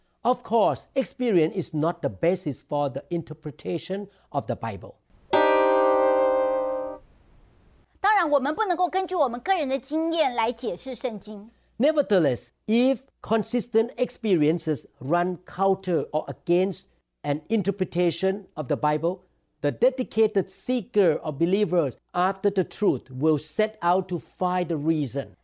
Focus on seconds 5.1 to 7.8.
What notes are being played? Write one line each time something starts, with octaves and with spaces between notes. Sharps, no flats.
D4 D#4 G4 C5